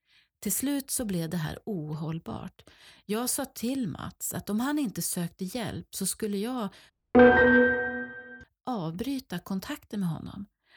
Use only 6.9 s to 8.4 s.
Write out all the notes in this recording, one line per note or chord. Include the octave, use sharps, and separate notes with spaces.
B3 G6
A#6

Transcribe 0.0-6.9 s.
Till slut så blev det här ohållbart. Jag sa till Mats att om han inte sökte hjälp så skulle jag